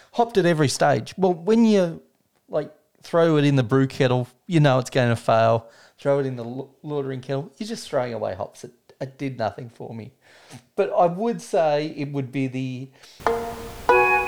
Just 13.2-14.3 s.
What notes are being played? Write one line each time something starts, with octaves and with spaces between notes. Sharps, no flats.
A#3
F#4 B4 G#5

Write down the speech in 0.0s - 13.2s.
hopped at every stage. Well, when you like throw it in the brew kettle, you know it's going to fail. Throw it in the laundering kettle, you're just throwing away hops. It, it did nothing for me. But I would say it would be the